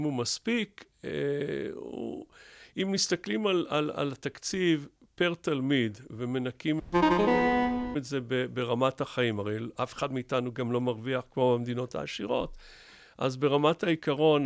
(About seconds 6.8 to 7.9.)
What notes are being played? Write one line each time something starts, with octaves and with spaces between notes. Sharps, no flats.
F3
D#4
F3
G#3
B3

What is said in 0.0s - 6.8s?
הוא מספיק? אה, הוא, אם מסתכלים על, על, על התקציב פר תלמיד ומנקים